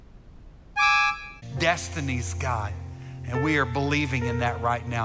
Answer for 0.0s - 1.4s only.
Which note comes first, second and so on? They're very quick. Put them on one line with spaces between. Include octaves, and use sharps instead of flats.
G#5 D6 E6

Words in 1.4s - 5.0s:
destinies, God. And we are believing in that right now.